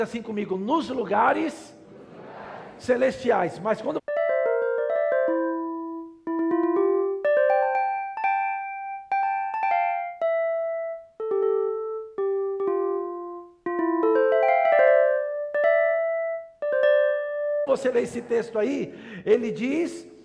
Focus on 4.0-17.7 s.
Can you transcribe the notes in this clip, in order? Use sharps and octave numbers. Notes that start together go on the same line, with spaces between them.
D5
E5
C5
A#4
C5
D5
E5
D5
C5
E4
E4
E4
F4
F4
G4
D5
C5
G5
A5
G5
A5
G5
G5
A5
A5
G5
F5
E5
A4
G4
A4
G4
G4
F4
F4
E4
A4
C5
E5
G5
F5
E5
D5
C5
D5
D5
E5
D5
C5
D5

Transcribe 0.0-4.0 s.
assim comigo: nos lugares, celestiais. Mas quando